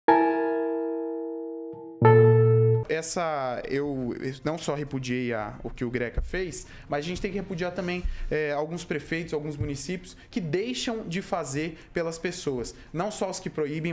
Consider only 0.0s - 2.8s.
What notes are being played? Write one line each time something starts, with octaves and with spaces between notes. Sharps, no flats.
E4 A#4 G#5 A5
A#2 A4